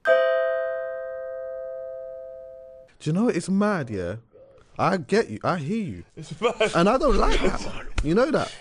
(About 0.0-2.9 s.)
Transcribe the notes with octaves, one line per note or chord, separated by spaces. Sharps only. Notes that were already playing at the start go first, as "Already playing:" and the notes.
C5 E5 D#6 G6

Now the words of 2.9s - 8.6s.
Do you know it's mad? Yeah. I get you. I hear you. It's bad. and I don't like that. You know that?